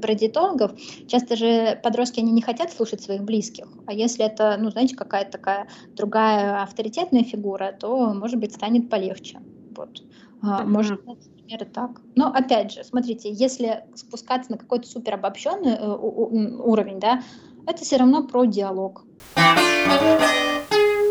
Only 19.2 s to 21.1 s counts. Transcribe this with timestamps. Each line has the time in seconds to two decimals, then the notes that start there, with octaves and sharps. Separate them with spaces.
19.37 E3 C4
19.56 A3 D4 F4
19.85 F#2 C#4
20.00 G#2
20.19 B3 D4 D#5
20.71 G#4